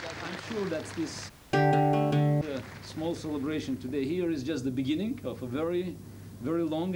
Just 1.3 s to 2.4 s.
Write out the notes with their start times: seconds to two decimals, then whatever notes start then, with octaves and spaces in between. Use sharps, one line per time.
1.53 D3 G4
1.73 D3
1.93 A3
2.12 D3